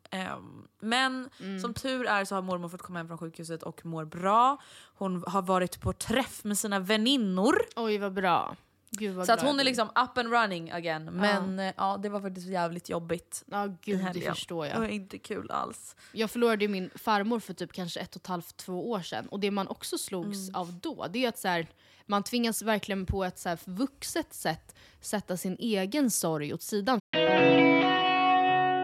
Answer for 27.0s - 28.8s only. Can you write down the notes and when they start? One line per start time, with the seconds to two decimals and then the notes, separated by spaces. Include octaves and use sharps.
27.14 E3 D#4
27.27 F#3
27.36 C#3 E3 E4
27.59 E4
27.81 F#4
28.48 C#3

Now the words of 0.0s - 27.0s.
Ehm, men som tur är så har mormor fått komma hem från sjukhuset och mår bra. Hon har varit på träff med sina väninnor. Oj vad bra. Vad Så att hon är jag liksom up and running again. Men eh, ja, det var faktiskt jävligt jobbigt. Ja gud, det förstår Det var jag. inte kul alls. Jag förlorade ju min farmor för typ kanske ett och ett halvt, två år sedan. Och det man också slogs Mm. av då, det är att så här, man tvingas verkligen på ett så här vuxet sätt sätta sin egen sorg åt sidan.